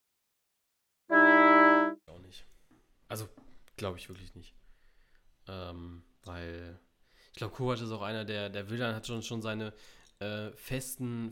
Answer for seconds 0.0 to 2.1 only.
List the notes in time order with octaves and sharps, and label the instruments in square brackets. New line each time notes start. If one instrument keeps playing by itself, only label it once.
[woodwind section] G3 D#4 E4